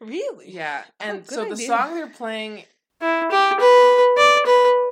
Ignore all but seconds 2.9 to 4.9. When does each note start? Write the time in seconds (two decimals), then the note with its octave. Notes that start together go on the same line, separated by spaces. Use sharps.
3.02 E4
3.31 G4
3.60 B4
4.17 D5
4.46 B4